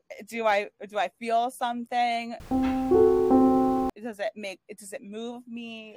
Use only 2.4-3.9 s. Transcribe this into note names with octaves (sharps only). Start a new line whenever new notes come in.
C4
F#4 A4
C4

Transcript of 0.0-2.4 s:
do I do I feel something?